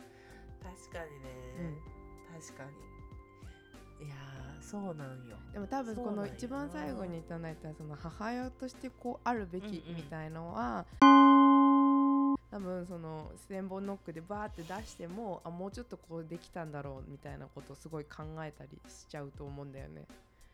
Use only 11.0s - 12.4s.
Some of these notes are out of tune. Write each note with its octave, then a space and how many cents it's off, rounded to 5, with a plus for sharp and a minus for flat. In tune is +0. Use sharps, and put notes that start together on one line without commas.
C#4 +0 C6 +0